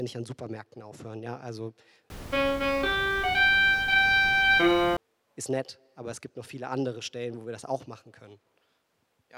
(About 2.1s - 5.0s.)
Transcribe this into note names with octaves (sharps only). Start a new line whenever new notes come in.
C#4
C#4
G4
F#5
G5
G5
F3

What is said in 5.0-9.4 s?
ist nett, aber es gibt noch viele andere Stellen, wo wir das auch machen können. Ja,